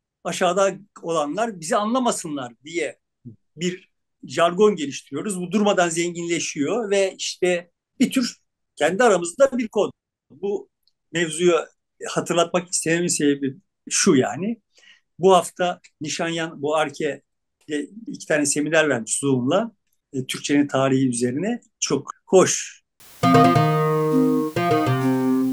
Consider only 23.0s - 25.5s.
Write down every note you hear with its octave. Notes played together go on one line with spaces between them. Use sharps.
F3 C4
D#3
F3
D#3
C4
F3
D#3
C3
C4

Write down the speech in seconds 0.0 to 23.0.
aşağıda olanlar bizi anlamasınlar diye bir jargon geliştiriyoruz. Bu durmadan zenginleşiyor ve işte bir tür kendi aramızda bir kod. Bu mevzuyu hatırlatmak istememin sebebi şu yani. Bu hafta Nişanyan bu Arke iki tane seminer vermiş Zoom'la. E, Türkçenin tarihi üzerine çok hoş